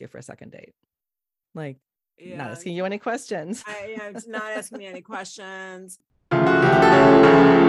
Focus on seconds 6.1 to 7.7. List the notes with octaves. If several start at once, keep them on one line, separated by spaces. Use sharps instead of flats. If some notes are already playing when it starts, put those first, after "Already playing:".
C#2 C#3 F3 A3 F4
F#4
C#2 C#3 F3 A3 G4
G4
A4
C#2 C#3 F3 A3 C#5
C#2 C#3 F3 A3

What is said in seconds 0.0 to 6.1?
you for a second date like yeah. not asking you any questions I, yeah, not asking me any questions